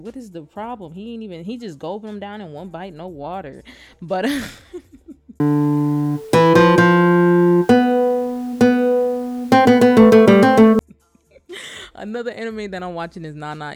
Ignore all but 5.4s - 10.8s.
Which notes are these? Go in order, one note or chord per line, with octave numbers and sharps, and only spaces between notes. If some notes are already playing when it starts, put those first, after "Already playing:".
Already playing: D3
E3
F3
F3
B3
B3
C4
B3
B3
A3
A3
G3
C4
A3